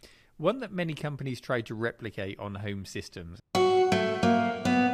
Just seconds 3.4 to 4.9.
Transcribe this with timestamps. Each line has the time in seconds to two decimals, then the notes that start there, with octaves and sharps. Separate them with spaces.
3.55 F#4
3.92 A3
4.23 A#3
4.65 B3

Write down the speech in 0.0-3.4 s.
one that many companies tried to replicate on home systems